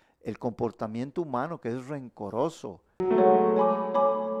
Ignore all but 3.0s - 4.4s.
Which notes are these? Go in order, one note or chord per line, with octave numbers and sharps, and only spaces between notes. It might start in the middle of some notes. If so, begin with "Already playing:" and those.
Already playing: F#3
A3
G#3 C#5 F#5 C#6
C#5 G#5 B5 D6
A3 C#5 G#5 B5 D6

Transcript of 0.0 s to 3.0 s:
el comportamiento humano que es rencoroso,